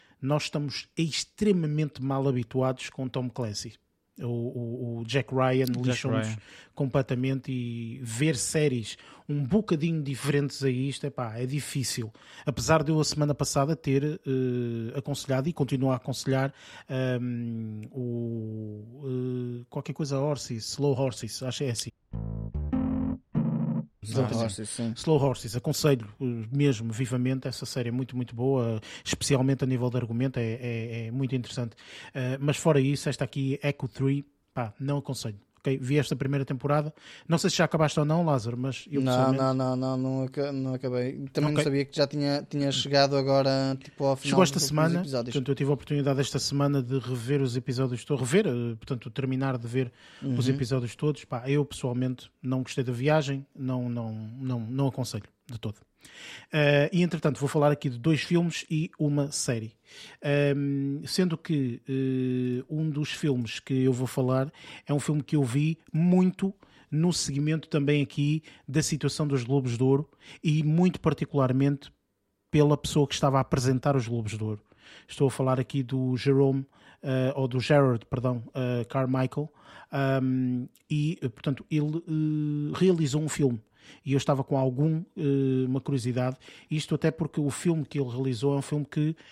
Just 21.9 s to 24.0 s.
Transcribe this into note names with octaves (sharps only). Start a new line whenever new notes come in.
A1
D2
F#1 E2 A3 C4
C#3 E3 A3 A#3